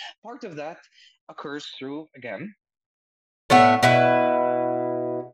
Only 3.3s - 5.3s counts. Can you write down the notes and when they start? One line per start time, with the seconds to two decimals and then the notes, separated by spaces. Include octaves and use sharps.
3.50 A2 A3 B3 E5
3.83 B2 E4 B4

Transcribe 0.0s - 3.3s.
Part of that occurs through, again,